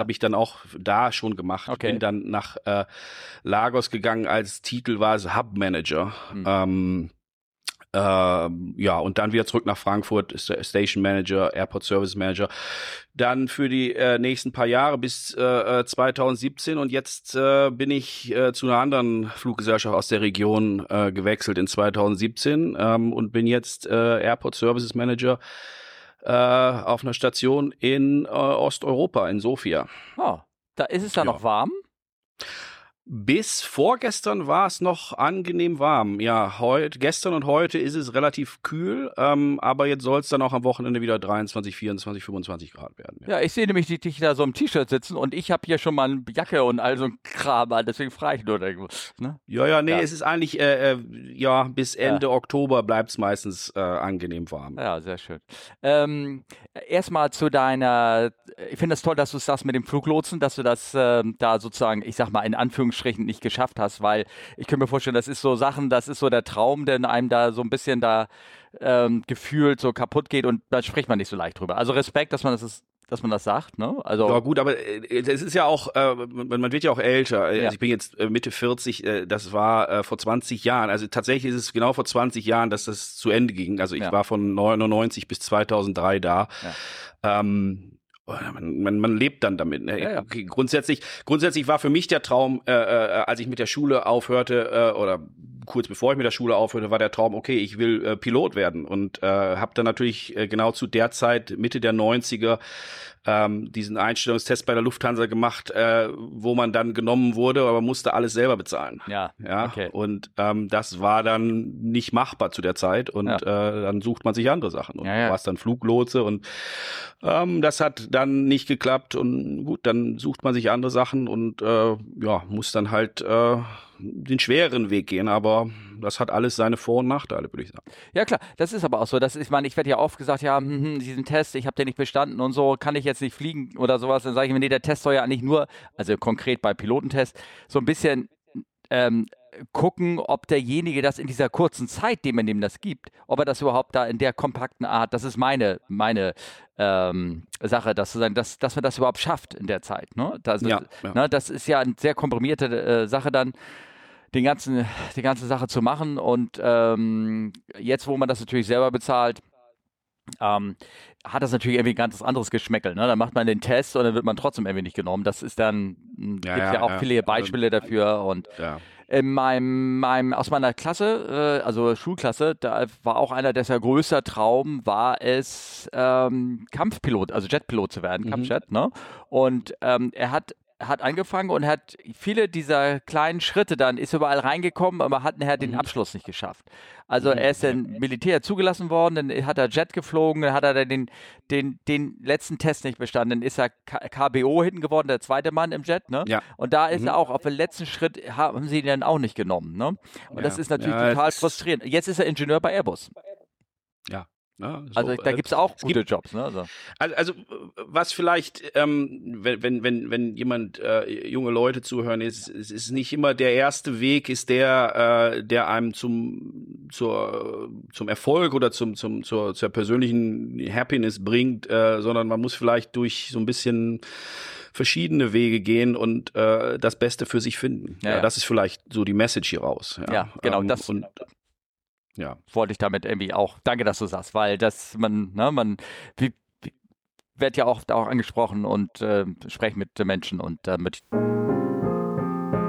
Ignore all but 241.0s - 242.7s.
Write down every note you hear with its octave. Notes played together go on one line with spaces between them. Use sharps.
A#2 G#3 D#4 G#4
C#3 G3 C4 F4
F3 A#3 F4 G#4 C5
F3 C4 G4
F3 G#3